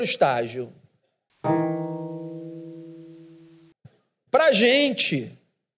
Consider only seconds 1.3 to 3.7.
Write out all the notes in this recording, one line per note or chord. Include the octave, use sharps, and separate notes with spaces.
D#3 E3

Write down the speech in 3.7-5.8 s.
Para a gente,